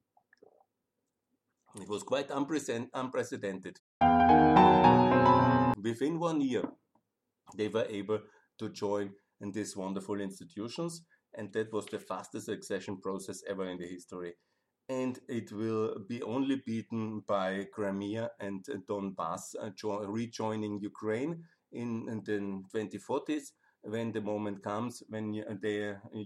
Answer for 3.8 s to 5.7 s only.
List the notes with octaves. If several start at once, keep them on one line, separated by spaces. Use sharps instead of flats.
E2 F5 G5
G5
D#3 F#5 G#5
F#3 G5 A5
B2 G#5 A#5
C4
A5 B5
B2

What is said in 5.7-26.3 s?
Within one year, they were able to join in these wonderful institutions, and that was the fastest accession process ever in the history. And it will be only beaten by Crimea and Donbass uh, rejoining Ukraine in, the 2040s when the moment comes when they,